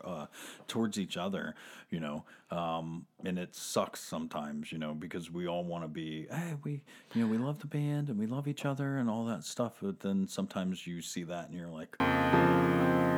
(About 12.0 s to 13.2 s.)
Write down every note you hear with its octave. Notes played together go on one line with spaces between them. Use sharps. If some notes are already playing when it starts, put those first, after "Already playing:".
Already playing: F2 C#3 F3 A#3 C4 D#4
F2 C#3 F3 A#3
C4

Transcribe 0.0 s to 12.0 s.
uh, towards each other. You know, um, and it sucks sometimes. You know, because we all want to be, hey, we you know we love the band and we love each other and all that stuff. But then sometimes you see that and you're like,